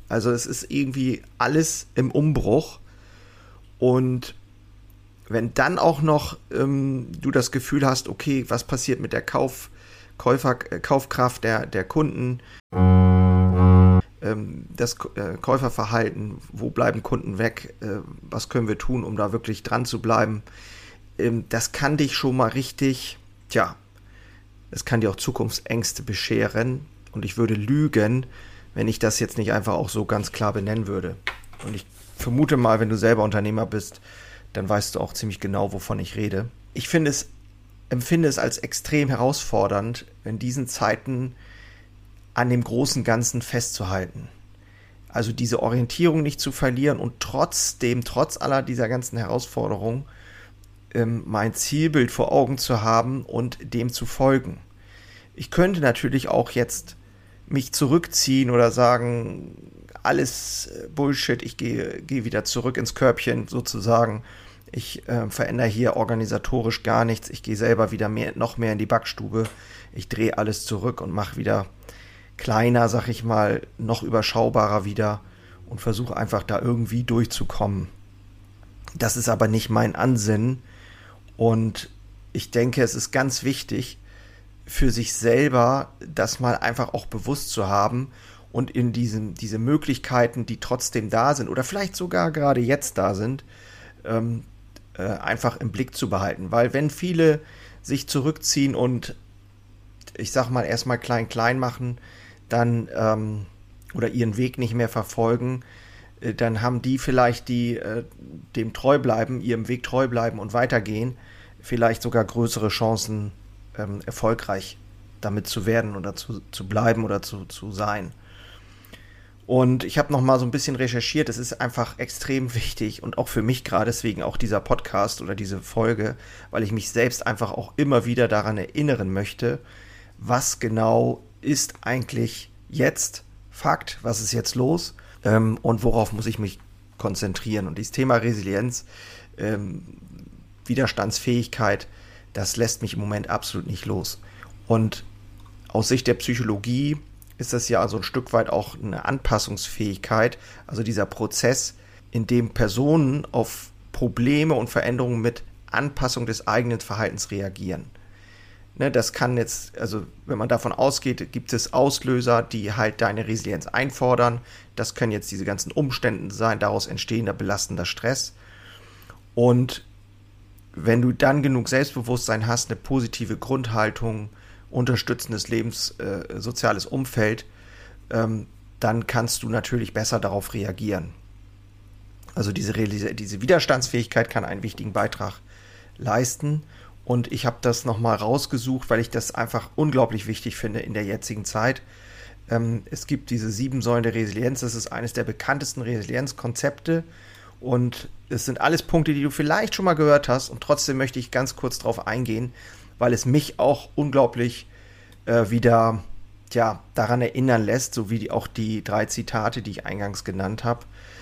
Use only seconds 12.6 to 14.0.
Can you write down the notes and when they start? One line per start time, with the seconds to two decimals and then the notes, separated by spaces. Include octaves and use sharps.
12.74 F#2
13.53 F#2